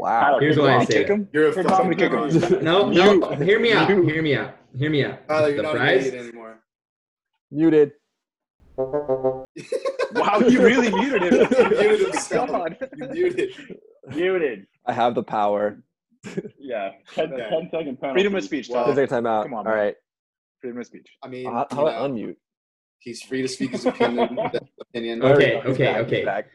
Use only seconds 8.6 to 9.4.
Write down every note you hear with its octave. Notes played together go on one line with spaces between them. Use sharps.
C3
D3
C3
C3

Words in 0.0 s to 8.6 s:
Wow. Tyler, Here's kick why I him. say Kick that. him. You're a Hey, fucking somebody kick him. No, no. Hear me out. You. Hear me out. Hear me out. Tyler, you're the not an fries. idiot anymore. Muted.